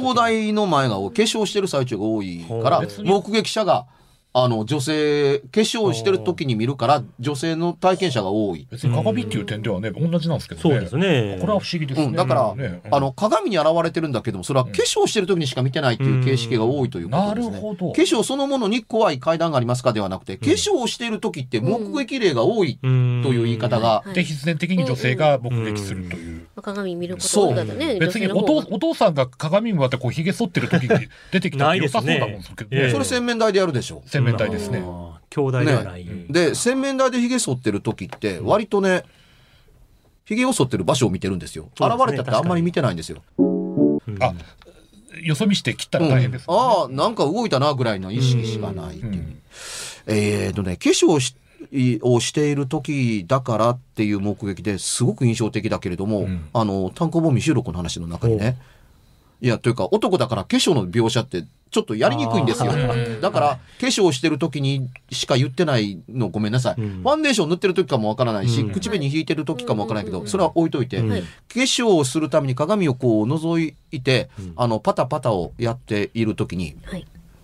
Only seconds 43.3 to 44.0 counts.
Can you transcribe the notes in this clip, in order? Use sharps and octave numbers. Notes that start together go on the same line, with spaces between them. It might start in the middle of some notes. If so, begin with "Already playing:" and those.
F#3 C#4 E4 G#4
D3 A3 D4 F#4